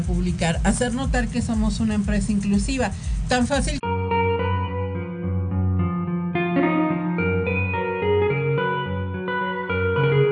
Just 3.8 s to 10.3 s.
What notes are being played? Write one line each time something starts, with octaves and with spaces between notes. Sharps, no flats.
F#2 A#4
F#2 A#4
F#2 B4
F#2
F3
F#2
F#2
F3
F3
F3 F4
C#4
F3 D#4
F3
F#2 A#4
F#2 B4
F#3 A#4
F#2 G#4
G#4
C#3 A#4
F#3 B4
F#2
F#3
B4
F#3
F#2 A#4
C#3 B4
A#4
G#4